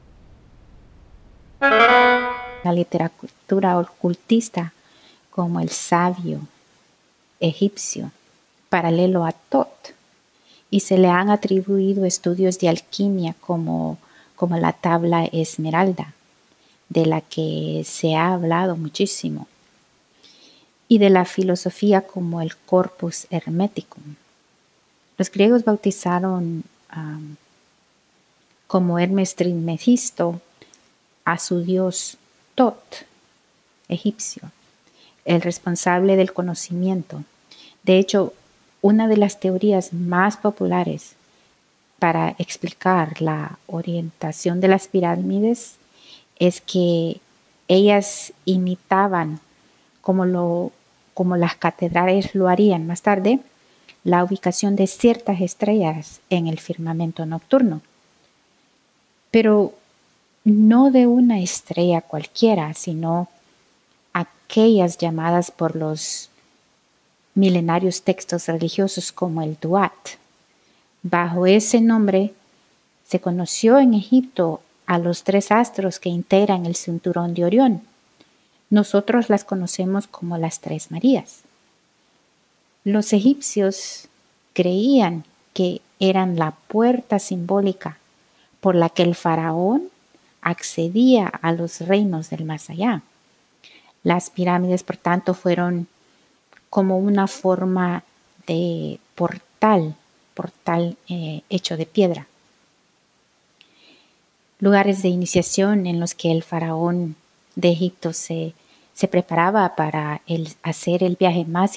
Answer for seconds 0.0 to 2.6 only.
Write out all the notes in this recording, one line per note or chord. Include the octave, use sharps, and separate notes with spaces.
C#4
A3
A#3
B3